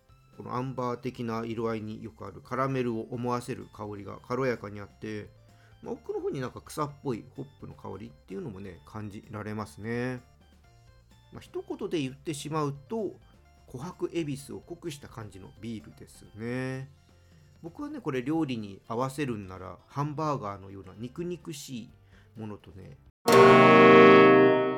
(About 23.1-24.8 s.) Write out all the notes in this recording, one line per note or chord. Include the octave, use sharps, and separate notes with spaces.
C3 D#3 F#3 A#3